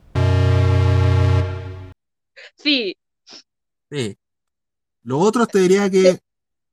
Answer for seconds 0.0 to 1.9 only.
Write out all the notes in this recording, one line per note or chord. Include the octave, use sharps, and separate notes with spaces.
F#2 B2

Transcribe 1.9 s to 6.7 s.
Sí. Sí. Los otros te diría que.